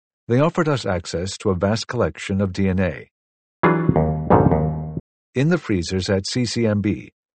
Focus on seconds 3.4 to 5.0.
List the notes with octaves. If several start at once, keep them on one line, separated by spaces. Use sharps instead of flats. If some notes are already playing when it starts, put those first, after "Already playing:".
E3 F#3 D4 F4 G#4
D#2
B1 F2 G#2 D3 D#3
D#2